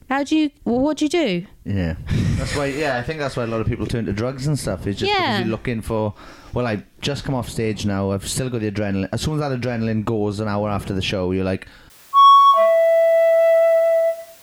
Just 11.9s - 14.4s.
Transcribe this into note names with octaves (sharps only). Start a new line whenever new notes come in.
C#6
E5